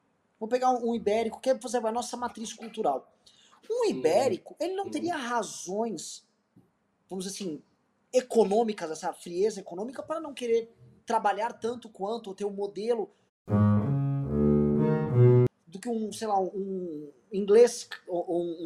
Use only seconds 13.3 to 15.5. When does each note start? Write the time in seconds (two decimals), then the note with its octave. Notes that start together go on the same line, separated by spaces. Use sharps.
13.48 G#2
13.82 C#3
14.28 D2
14.78 D#3
15.11 B2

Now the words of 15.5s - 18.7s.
do que um, sei lá, um inglês, um,